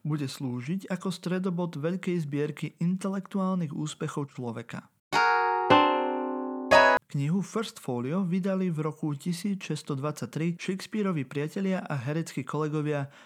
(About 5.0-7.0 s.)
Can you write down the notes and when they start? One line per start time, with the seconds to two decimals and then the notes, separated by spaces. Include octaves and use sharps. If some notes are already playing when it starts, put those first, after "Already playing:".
5.13 F#4 G#4 A#4
5.70 C4 D4
6.71 G#4 B4 C#5 D#5 E5 A#5